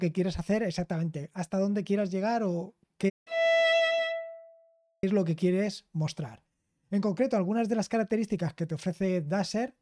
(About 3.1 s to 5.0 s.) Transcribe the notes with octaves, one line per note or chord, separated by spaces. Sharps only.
E5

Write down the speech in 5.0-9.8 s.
es lo que quieres mostrar. En concreto, algunas de las características que te ofrece Dasher